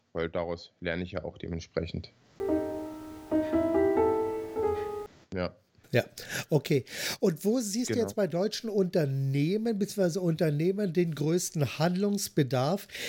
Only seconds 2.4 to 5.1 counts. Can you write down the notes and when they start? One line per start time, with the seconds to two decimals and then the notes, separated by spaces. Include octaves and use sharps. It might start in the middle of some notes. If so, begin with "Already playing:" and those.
Already playing: G4 A4
2.49 D#4
3.31 D#4
3.53 E4
3.74 G4
3.97 A4
4.56 A4
4.63 G#4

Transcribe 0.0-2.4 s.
weil daraus lerne ich ja auch dementsprechend.